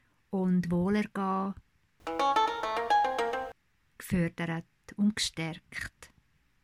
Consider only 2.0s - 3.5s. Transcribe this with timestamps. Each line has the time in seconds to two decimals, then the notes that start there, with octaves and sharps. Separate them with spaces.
2.07 E3
2.19 C#4
2.36 A4
2.47 A#4
2.63 A3
2.77 A#3
2.90 G#5
3.04 C4
3.19 A#3
3.33 C4